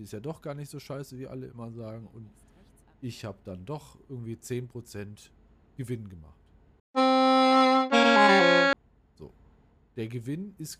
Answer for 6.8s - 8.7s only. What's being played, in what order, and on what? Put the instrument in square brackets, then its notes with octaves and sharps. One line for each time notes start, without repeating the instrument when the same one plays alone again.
[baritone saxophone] C4
[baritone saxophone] A#3 [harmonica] C#4
[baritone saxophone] A#3
G#3
G3
F3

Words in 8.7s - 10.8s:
So. Der Gewinn ist